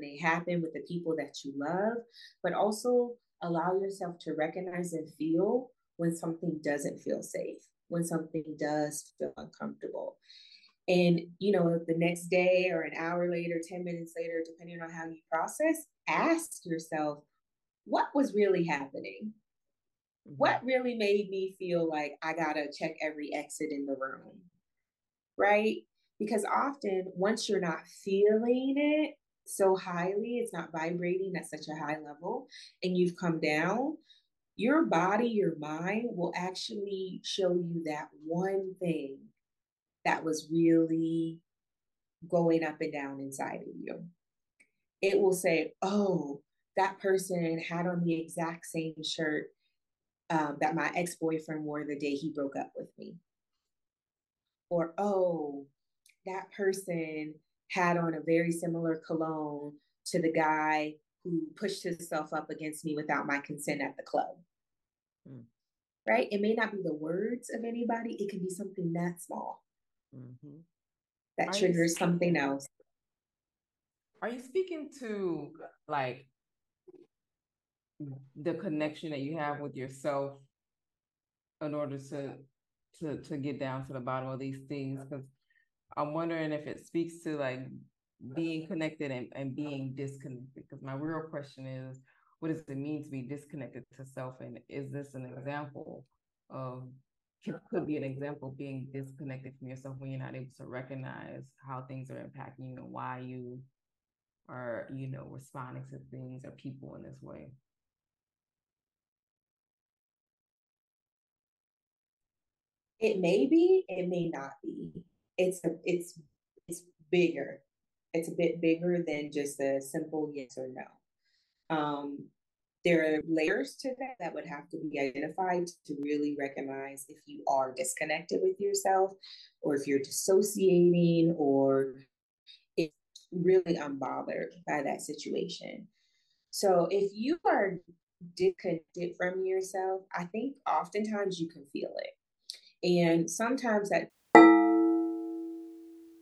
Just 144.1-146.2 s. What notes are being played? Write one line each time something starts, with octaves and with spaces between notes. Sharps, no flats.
E4 A4 F5 G#5 E6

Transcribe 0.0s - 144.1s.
they happen with the people that you love, but also allow yourself to recognize and feel when something doesn't feel safe, when something does feel uncomfortable. And, you know, the next day or an hour later, 10 minutes later, depending on how you process, ask yourself, what was really happening? Mm-hmm. What really made me feel like I got to check every exit in the room? Right? Because often, once you're not feeling it, so highly, it's not vibrating at such a high level, and you've come down, your body, your mind will actually show you that one thing that was really going up and down inside of you. It will say, Oh, that person had on the exact same shirt um, that my ex boyfriend wore the day he broke up with me. Or, oh, that person had on a very similar cologne to the guy who pushed himself up against me without my consent at the club. Mm. Right? It may not be the words of anybody, it could be something that small mm-hmm. that are triggers speaking, something else. Are you speaking to like the connection that you have with yourself in order to to to get down to the bottom of these things because i'm wondering if it speaks to like being connected and, and being disconnected because my real question is what does it mean to be disconnected to self and is this an example of could be an example being disconnected from yourself when you're not able to recognize how things are impacting you and why you are you know responding to things or people in this way It may be, it may not be. It's a, it's it's bigger. It's a bit bigger than just a simple yes or no. Um, there are layers to that that would have to be identified to really recognize if you are disconnected with yourself or if you're dissociating or if really unbothered by that situation. So if you are disconnected from yourself, I think oftentimes you can feel it. And sometimes that